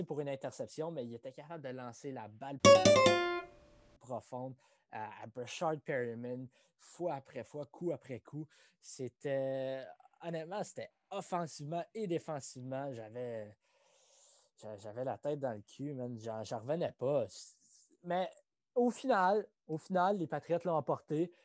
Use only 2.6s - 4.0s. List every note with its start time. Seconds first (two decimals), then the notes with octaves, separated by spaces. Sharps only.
2.65 C#5
2.75 F#4
2.85 D5
2.96 C5
3.06 F4